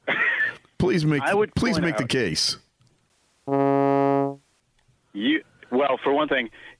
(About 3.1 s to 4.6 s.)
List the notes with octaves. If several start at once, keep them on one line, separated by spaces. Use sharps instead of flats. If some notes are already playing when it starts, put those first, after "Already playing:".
C#3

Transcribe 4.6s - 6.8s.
You well, for one thing,